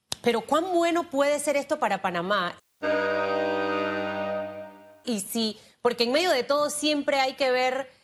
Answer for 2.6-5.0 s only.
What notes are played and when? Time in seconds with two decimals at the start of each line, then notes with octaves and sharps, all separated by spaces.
2.83 G2 D#4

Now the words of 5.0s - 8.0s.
Y si, porque en medio de todo siempre hay que ver